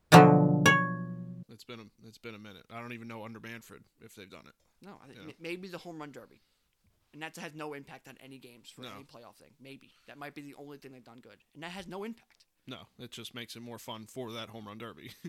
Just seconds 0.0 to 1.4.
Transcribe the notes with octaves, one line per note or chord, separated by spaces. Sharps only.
B2 D3 F3 F#3
C#5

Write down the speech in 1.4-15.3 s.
It's been a. It's been a minute. I don't even know under Manfred if they've done it. No, I think Yeah. m- maybe the home run derby, and that has no impact on any games for No. any playoff thing. Maybe that might be the only thing they've done good, and that has no impact. No, it just makes it more fun for that home run derby.